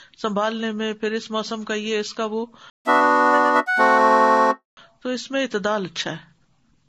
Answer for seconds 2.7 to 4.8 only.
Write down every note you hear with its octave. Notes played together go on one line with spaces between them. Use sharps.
B3 D4 F#4 E5
D5
D5
E5
F#5
A3 C4 F#4